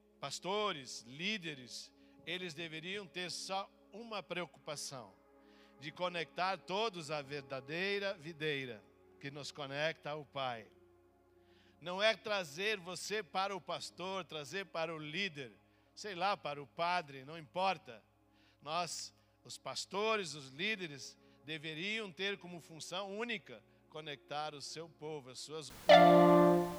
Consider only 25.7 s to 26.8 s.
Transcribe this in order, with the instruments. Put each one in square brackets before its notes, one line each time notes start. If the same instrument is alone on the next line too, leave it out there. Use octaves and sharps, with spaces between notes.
[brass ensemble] F3 [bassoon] D4 [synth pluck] D5 E5 F5